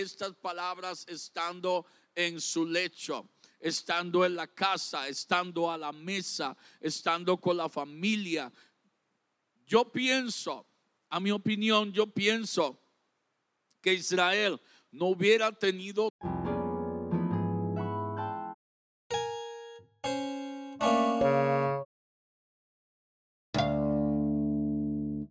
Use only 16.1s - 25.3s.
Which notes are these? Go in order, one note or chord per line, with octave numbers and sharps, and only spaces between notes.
C2 F2 G#5
A#3 B3 C#4 F4 G#4 D5
E3 F3 A3 B3 D#4 E4
G#2 G#4
E5 F#5 B5 C#6
G5 A5 C6 E6 F#6 G6
A#4 G#5
C#4 C5
A3 A#3 C#4 D4
C#3 C#5
D2 F5